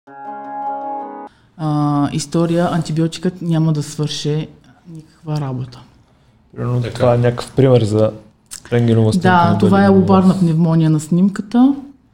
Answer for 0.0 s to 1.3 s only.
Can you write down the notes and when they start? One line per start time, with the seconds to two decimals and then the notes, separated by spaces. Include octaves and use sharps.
0.07 C#3
0.25 G#3 C#4
0.44 C#3
0.62 G#3 C#4
0.81 D#3
0.99 G#3 B3